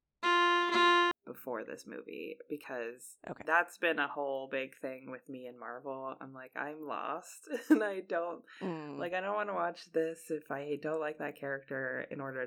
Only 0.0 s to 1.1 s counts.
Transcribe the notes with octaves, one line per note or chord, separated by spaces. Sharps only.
F4
F4